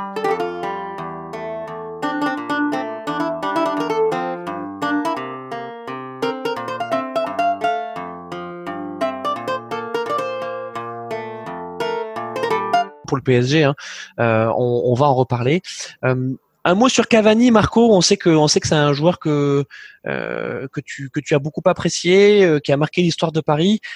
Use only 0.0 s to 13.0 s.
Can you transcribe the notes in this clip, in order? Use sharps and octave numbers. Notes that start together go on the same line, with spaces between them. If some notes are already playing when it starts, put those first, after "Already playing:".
Already playing: G3
A4
G4
F2 A4
F4
G3
E2
A3
E2
C4 D4
D4
C4
A#2
D4
A3 C4
E2 D4
E4
G3 D4
E4
D4
E2 A#4
A4
F3 C4
G2
A#3 D4
E4
C3
A#3
C3
C4 A#4
A#4
A#2
C5
F5
C4 E5
E5
G2
F5
A3 F5
F2
F3
G2
C4 E5
D5
A#2
C5
A#3 A4
A#4
A#2 D5
C5
A#3
A#2
A3
F2
A3 A#4
A#2
C5
A#4
G3 A4
F5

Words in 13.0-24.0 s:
pour le PSG. Hein. Euh, on, on va en reparler. Euh, un mot sur Cavani, Marco. On sait que, on sait que c'est un joueur que euh, que tu que tu as beaucoup apprécié, qui a marqué l'histoire de Paris.